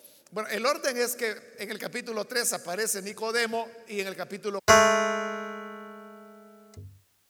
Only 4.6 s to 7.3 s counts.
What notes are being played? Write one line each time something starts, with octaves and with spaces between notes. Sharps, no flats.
G#3 A3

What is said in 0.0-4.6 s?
bueno, el orden es que en el capítulo 3 aparece Nicodemo y en el capítulo